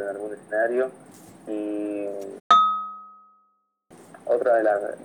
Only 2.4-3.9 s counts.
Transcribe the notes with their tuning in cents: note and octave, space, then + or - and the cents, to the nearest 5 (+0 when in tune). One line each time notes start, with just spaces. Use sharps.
D#6 +35